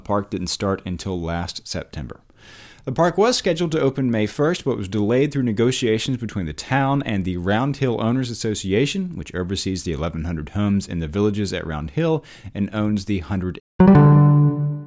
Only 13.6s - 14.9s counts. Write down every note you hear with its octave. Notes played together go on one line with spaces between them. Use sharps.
F#3
G3
D3